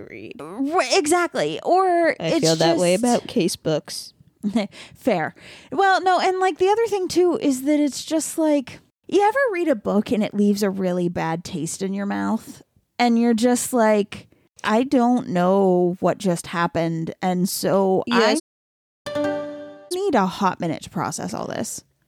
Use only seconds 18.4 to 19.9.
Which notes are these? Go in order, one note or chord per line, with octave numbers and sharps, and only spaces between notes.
D5
D4
G4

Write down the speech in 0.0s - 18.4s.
read. Exactly or I it's feel that way about case books. Fair. Well, no, and like the other thing too is that it's just like you ever read a book and it leaves a really bad taste in your mouth and you're just like I don't know what just happened and so Yes.